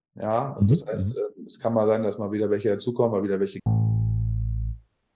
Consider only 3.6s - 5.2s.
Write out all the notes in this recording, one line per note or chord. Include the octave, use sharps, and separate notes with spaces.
A1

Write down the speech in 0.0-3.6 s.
Ja, und mhm. das heißt, äh, es kann mal sein, dass mal wieder welche dazukommen, mal wieder welche